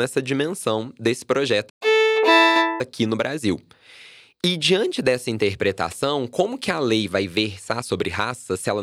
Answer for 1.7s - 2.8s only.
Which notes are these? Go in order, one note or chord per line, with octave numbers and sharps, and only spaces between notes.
A4
E4 A5